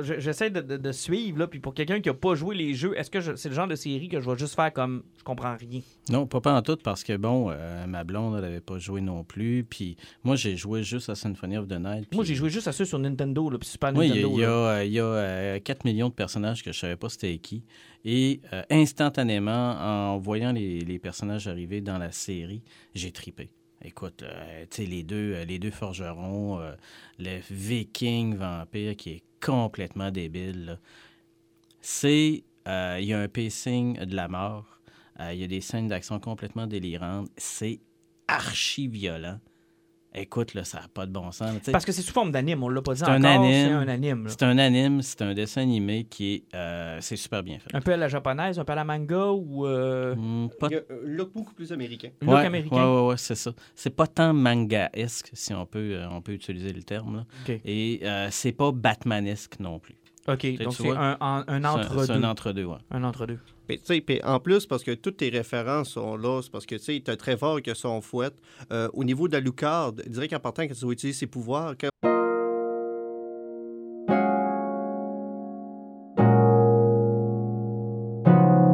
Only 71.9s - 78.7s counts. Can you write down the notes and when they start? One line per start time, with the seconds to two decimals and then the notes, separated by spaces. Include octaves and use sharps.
72.03 A#3 F4 A#4 D#5
74.08 G#3 C#4 F#4 C#5 F5
76.17 A#2 G#3 C#4 F#4 A#4
78.25 C#3 F3 B3 D#4 F#4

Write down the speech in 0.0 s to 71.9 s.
Je- J'essaie de, de- de suivre, là. Puis pour quelqu'un qui a pas joué les jeux, est-ce que je- c'est le genre de série que je vais juste faire comme je comprends rien? Non, pas, pas en tout, parce que, bon, euh, ma blonde, elle n'avait pas joué non plus. Puis moi, j'ai joué juste à Symphony of the Night. Moi, j'ai joué juste à ceux sur Nintendo, là, puis Super Oui, il y a, Nintendo. il y a, là. euh, il y a, euh, 4 millions de personnages que je savais pas c'était qui. Et euh, instantanément, en voyant les, les personnages arriver dans la série, j'ai tripé. Écoute, euh, tu sais, les deux, euh, les deux forgerons, euh, le viking vampire qui est complètement débile. C'est, il y a un pacing de la mort. Il y a des scènes d'action complètement délirantes. C'est archi violent. Écoute, là, ça n'a pas de bon sens. Parce que c'est sous forme d'anime, on l'a pas dit C'est encore, un c'est anime. un anime. C'est un anime, c'est un dessin animé qui est, euh, c'est super bien fait. Un peu à la japonaise, un peu à la manga ou euh, Hmm, pas Il y a un look beaucoup plus américain. look ouais, américain. Ouais, ouais, ouais, c'est ça. C'est pas tant manga-esque, si on peut, euh, on peut utiliser le terme. Là. Et euh, c'est pas Batmanesque non plus. OK, donc c'est un, un, un C'est un- C'est entre-deux. un entre-deux, ouais. Un entre-deux. Puis, tu sais, puis en plus, parce que toutes tes références sont là, c'est parce que, tu sais, t'as Trevor qui a son fouette. Euh, au niveau d'Alucard, je dirais qu'en partant, quand tu vas utiliser ses pouvoirs, quand